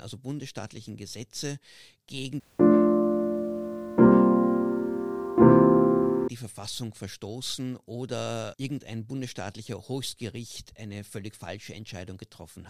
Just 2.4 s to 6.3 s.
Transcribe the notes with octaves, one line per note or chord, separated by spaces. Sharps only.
F3 A3 D4 F4
C3 G3 A#3 F4
C3 E3 A#3 F4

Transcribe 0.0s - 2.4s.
also bundesstaatlichen Gesetze gegen